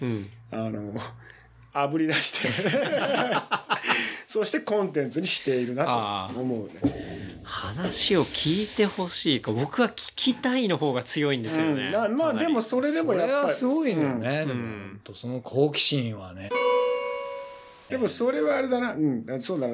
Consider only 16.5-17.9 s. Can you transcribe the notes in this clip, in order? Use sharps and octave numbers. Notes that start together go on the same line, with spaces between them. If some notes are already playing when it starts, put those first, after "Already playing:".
B4 C#5